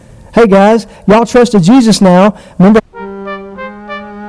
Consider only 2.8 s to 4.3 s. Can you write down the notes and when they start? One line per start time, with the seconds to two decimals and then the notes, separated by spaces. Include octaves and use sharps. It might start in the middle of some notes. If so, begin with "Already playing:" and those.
2.95 G3 A#4
3.26 D5
3.57 G#3 C5
3.89 D5